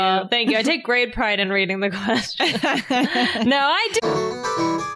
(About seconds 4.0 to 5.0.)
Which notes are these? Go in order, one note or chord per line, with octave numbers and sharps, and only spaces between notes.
F2 D3 E3 F#3 A3 A#3
F#3 A3 F#4
B3
G4 A4 B4 C5 D5 B5
E3 G3 G#3 E4 C#6
G#4 D5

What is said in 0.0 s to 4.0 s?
Thank you. I take great pride in reading the question. no, I do.